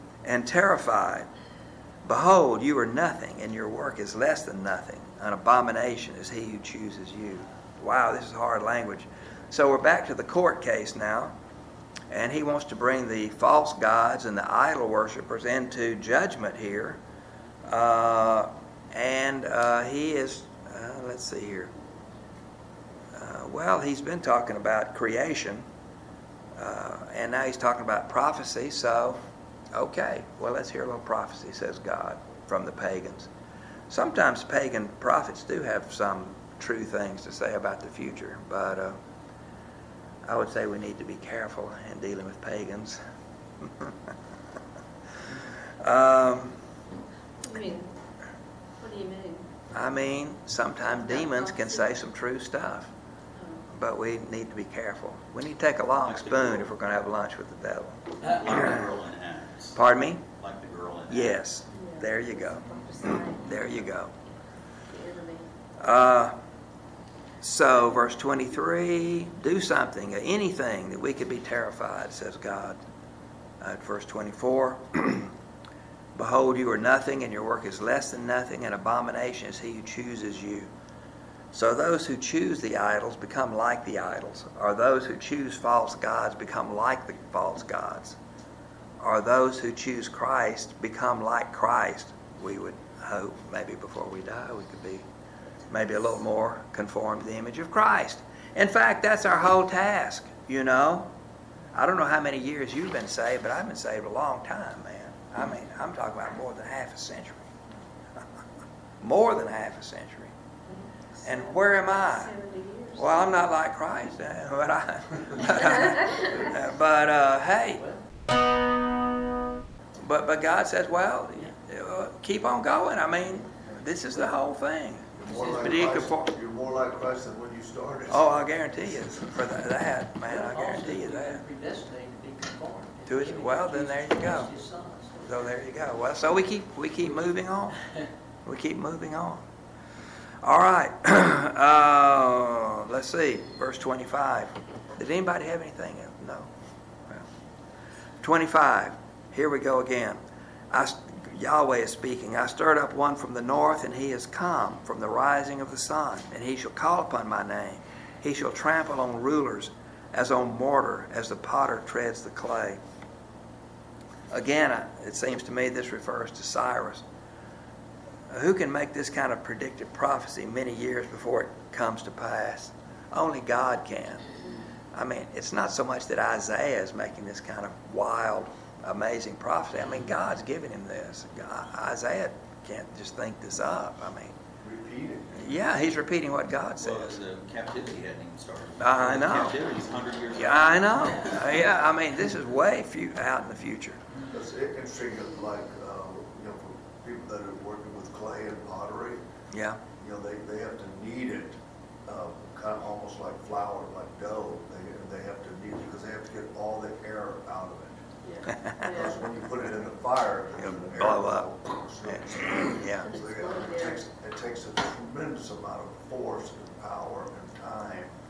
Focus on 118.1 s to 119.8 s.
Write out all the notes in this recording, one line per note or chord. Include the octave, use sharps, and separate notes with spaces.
B3 D#4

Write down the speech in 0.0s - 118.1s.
and terrified. Behold, you are nothing, and your work is less than nothing. An abomination is he who chooses you. Wow, this is hard language. So we're back to the court case now, and he wants to bring the false gods and the idol worshippers into judgment here. Uh, and uh, he is, uh, let's see here. Uh, well, he's been talking about creation, uh, and now he's talking about prophecy. So, okay, well, let's hear a little prophecy, says God, from the pagans. Sometimes pagan prophets do have some true things to say about the future, but uh, I would say we need to be careful in dealing with pagans. um, I mean, what do you mean? I mean, sometimes demons can say some true stuff. but we need to be careful. We need to take a long spoon if we're going to have lunch with the devil. Like the girl in Acts. Pardon me? Like the girl in Acts. Yes. There you go. There you go. Uh, so, verse 23 do something, anything that we could be terrified, says God. Uh, verse 24 Behold, you are nothing, and your work is less than nothing, and abomination is he who chooses you. So, those who choose the idols become like the idols, or those who choose false gods become like the false gods, or those who choose Christ become like Christ. We would hope maybe before we die we could be maybe a little more conformed to the image of Christ. In fact, that's our whole task, you know. I don't know how many years you've been saved, but I've been saved a long time, man. I mean, I'm talking about more than half a century. more than half a century. And where am I? Well, I'm not like Christ, eh, but I, but uh, hey,